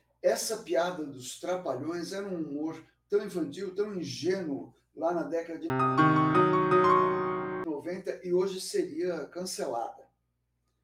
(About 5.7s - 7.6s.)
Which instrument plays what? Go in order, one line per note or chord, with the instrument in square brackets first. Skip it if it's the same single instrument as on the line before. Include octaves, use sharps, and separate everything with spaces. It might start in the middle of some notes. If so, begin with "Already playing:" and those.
Already playing: [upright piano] C3
D#6
D#3 C#6
C#6
F#3 D#6
C#6
F#3 D#6
C6
C#6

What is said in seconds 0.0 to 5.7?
essa piada dos trapalhões era um humor tão infantil, tão ingênuo lá na década de